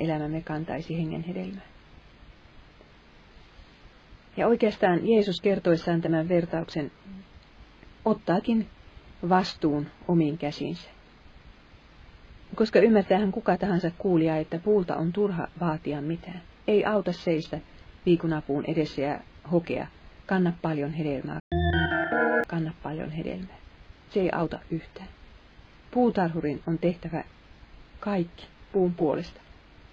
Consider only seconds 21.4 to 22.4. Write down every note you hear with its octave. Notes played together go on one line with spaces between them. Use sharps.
E2 F4 A6
E3 F#5 A#5 G6
E4 F5 G5 A5
A#3 D#4 B4 F5 F#5 G#5